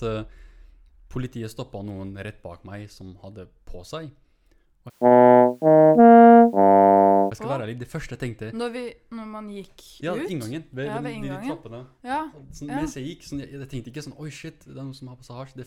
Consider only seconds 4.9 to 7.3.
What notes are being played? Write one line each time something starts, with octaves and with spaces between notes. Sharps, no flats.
B2
D#3
A#3
G2